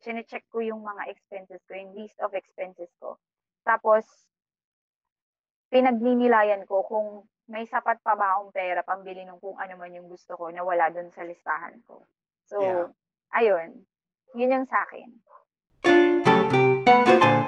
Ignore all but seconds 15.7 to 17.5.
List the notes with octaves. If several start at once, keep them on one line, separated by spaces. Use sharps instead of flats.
D4 E4 F4 C#5
C#3 F#3 A3 C#4 G4 A4
C3 G4
A3 B3 B4 F#5
A#3 B3 F4 F#4 A4 C5
A#2 D3 C5 G#5 A5 C6